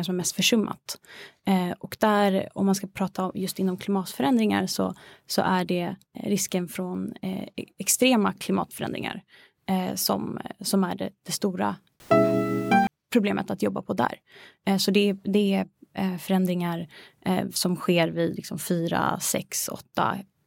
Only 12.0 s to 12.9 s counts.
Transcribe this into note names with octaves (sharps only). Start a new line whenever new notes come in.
B2 G3 C#4 E4 G#4 E5
G3 A#3 G5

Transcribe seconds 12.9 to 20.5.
problemet att jobba på där. Eh, så det, det är Eh, förändringar eh, som sker vid liksom 4, 6, 8,